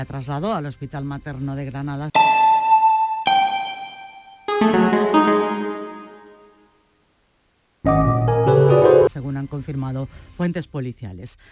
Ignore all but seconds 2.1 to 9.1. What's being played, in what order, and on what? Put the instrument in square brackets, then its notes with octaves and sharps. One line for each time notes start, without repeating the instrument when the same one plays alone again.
[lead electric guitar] A5
G5
[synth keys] G#4
A3
F#3
G#3
D#4
G#3
[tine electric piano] G#1 C#4 D#5 F#5 D6
A#2
A#4 G#5
C#3 G4 A4 B4 C#5
F4 F#4 G#4 B4 D5
E4 F#4 G#4 A4 B4 C5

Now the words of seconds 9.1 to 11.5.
según han confirmado fuentes policiales.